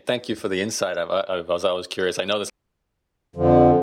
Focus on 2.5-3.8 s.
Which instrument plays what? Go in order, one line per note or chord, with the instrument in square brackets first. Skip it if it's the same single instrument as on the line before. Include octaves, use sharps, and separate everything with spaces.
[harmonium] F2 D3 F3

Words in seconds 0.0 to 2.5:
Thank you for the insight. I, I, was always curious. I know there's